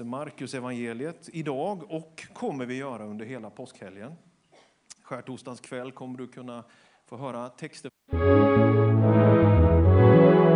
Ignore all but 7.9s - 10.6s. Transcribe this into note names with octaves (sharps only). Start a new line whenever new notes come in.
E2 C#4 G#4 C#5
F#2
G#2
A2
E3 G#3 D#4
G#2
E2
E2
F#2 F#3 C#4 G#4 B4
A2
E3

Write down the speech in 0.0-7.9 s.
Markus evangeliet idag och kommer vi göra under hela påskhelgen. Skärtorsdagens kväll kommer du kunna få höra texter